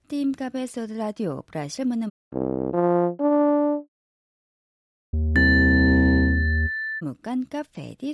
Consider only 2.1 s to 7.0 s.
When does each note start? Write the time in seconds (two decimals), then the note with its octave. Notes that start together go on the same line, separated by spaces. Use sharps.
2.33 C2
2.73 F3
3.20 D4
5.13 D#2
5.36 C2 A6